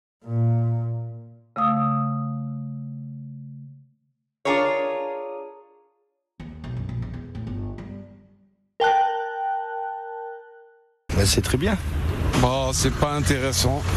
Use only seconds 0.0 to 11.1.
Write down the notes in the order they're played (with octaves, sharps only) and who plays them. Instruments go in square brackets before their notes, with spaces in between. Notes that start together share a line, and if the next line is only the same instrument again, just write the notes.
[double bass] A#2
[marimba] C#3 A3 F5 D#6 E6
[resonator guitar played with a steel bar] D4 F4 G#4 A#4 C#5
[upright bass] D#2
B1
F#2
A#1
E2
E2
A2
G1
G3
[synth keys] A#4 G5 A5 F#6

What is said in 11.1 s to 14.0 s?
Bah, c'est très bien. Bah, c'est pas intéressant.